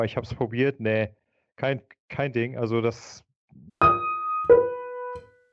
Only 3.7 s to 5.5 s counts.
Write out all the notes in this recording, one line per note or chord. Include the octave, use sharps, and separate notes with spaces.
D#6
B4